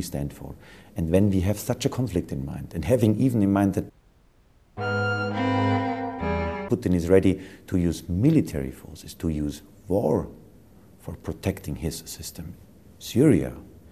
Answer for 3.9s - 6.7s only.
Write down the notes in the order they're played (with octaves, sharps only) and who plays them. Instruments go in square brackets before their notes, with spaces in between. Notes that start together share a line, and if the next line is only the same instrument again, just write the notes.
[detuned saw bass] G#2 [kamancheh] B3 F6
[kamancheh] A#3 G5 [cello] C4 B4
[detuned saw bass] E2 [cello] G3 [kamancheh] G#4